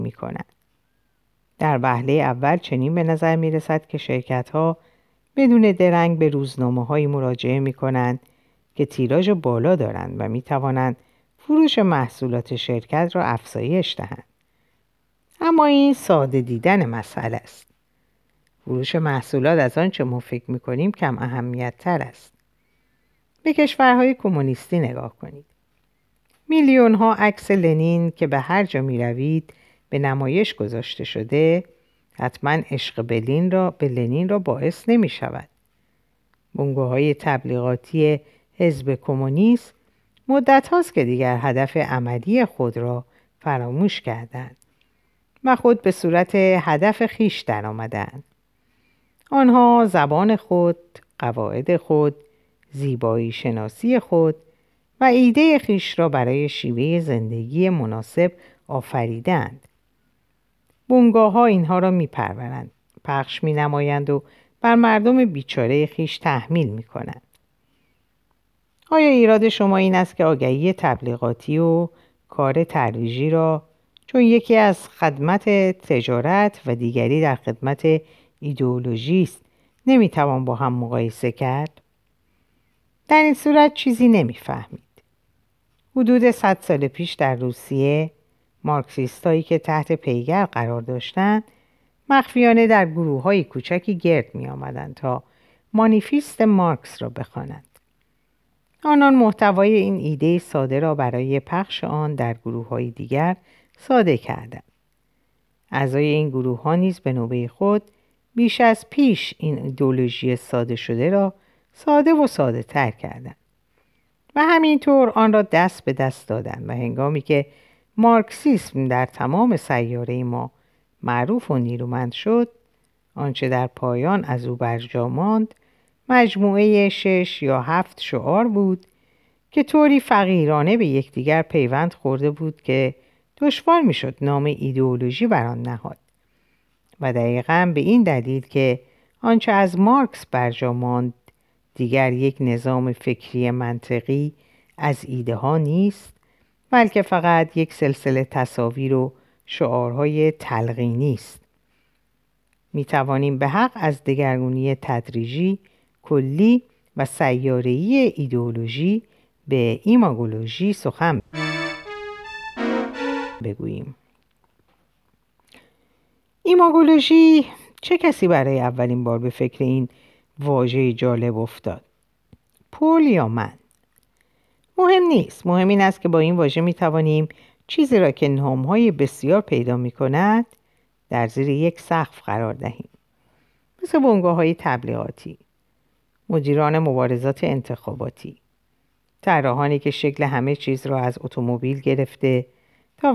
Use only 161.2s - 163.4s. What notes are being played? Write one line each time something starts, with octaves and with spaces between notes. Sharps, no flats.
D#3 E4 D5 A6 C#7 E7
G#4
A5
A#3 C4 D#4 E4 F#4 A#4
C#4 A#4 B4 A5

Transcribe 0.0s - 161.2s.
می کنند. در وهله اول چنین به نظر می رسد که شرکت ها بدون درنگ به روزنامه های مراجعه می کنند که تیراژ بالا دارند و می توانند فروش محصولات شرکت را افزایش دهند. اما این ساده دیدن مسئله است. فروش محصولات از آنچه ما فکر می کنیم کم اهمیت تر است. به کشورهای کمونیستی نگاه کنید. میلیون ها عکس لنین که به هر جا می روید به نمایش گذاشته شده حتما عشق به را به لنین را باعث نمی شود. بنگوهای تبلیغاتی حزب کمونیست مدت هاست که دیگر هدف عملی خود را فراموش کردند و خود به صورت هدف خیش درآمدند. آنها زبان خود، قواعد خود، زیبایی شناسی خود و ایده خیش را برای شیوه زندگی مناسب آفریدند. بونگاه ها اینها را می پرورند، پخش می نمایند و بر مردم بیچاره خیش تحمیل می کنند. آیا ایراد شما این است که آگهی تبلیغاتی و کار ترویجی را چون یکی از خدمت تجارت و دیگری در خدمت ایدئولوژی است نمی‌توان با هم مقایسه کرد؟ در این صورت چیزی نمی‌فهمید. حدود صد سال پیش در روسیه مارکسیستایی که تحت پیگر قرار داشتند مخفیانه در گروه های کوچکی گرد می آمدند تا مانیفیست مارکس را بخوانند. آنان محتوای این ایده ساده را برای پخش آن در گروه های دیگر ساده کردند. اعضای این گروه ها نیز به نوبه خود بیش از پیش این ایدولوژی ساده شده را ساده و ساده تر کردند. و همینطور آن را دست به دست دادند و هنگامی که مارکسیسم در تمام سیاره ما معروف و نیرومند شد آنچه در پایان از او برجا ماند مجموعه شش یا هفت شعار بود که طوری فقیرانه به یکدیگر پیوند خورده بود که دشوار می‌شد نام ایدئولوژی بر آن نهاد. و دقیقا به این دلیل که آنچه از مارکس برجا ماند دیگر یک نظام فکری منطقی از ایده ها نیست بلکه فقط یک سلسله تصاویر و شعارهای تلقینی است. می توانیم به حق از دگرگونی تدریجی کلی و سیاره‌ای ایدئولوژی به ایماگولوژی سخن